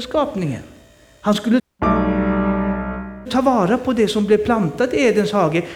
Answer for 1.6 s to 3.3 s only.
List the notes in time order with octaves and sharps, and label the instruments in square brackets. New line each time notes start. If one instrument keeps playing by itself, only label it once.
[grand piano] B1 A3 D6 [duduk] G3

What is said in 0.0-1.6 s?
skapningen. Han skulle